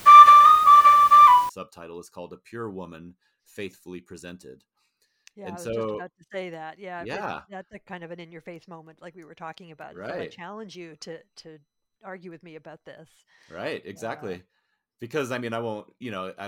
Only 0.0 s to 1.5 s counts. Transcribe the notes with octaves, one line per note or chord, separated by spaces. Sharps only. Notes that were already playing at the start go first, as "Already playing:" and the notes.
D6
D6
D#6
D6
D6
D6
B5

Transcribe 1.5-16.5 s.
subtitle is called A Pure Woman Faithfully Presented. Yeah, and I was so, just about to say that. Yeah, yeah, that's a kind of an in-your-face moment, like we were talking about. Right. So I challenge you to to argue with me about this. Right. Exactly because I mean, I won't, you know, I